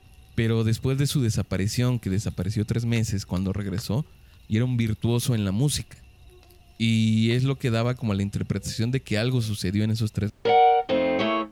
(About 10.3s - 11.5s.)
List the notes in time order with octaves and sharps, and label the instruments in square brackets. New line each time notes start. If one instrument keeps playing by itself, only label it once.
[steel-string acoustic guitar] A#4 D5 F#5
F2 A3 C4 D#4
A3 A#3 E4 G#4 C#5